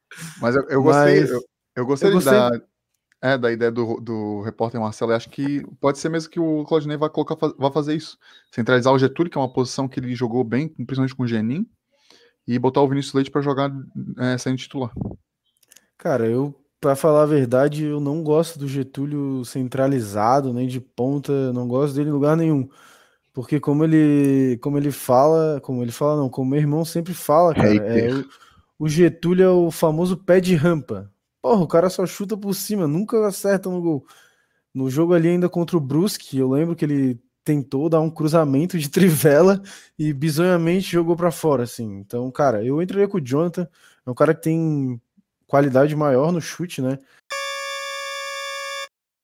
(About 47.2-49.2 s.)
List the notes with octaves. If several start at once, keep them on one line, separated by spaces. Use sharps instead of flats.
C#5 D6 A6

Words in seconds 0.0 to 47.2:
Mas eu, eu gostei, Mas... Eu, eu, gostei, eu gostei da, é, da ideia do, do repórter Marcelo. Eu acho que pode ser mesmo que o Claudinei vai, colocar, vai fazer isso. Centralizar o Getúlio, que é uma posição que ele jogou bem, principalmente com o Genin, e botar o Vinícius Leite para jogar é, sendo titular. Cara, eu para falar a verdade, eu não gosto do Getúlio centralizado, nem de ponta, não gosto dele em lugar nenhum. Porque como ele, como ele fala, como ele fala não, como meu irmão sempre fala, cara, é, o, o, Getúlio é o famoso pé de rampa. Porra, o cara só chuta por cima, nunca acerta no gol. No jogo ali ainda contra o Brusque, eu lembro que ele tentou dar um cruzamento de trivela e bizonhamente jogou para fora, assim. Então, cara, eu entraria com o Jonathan, é um cara que tem qualidade maior no chute, né?